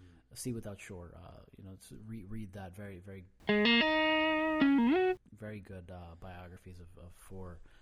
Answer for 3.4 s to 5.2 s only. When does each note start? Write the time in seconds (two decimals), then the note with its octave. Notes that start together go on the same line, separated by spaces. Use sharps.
3.49 G#3
3.65 A#3
3.81 D#4
4.61 C#4
4.78 A#3
4.94 F#4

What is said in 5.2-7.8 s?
very good uh, biographies of, of four.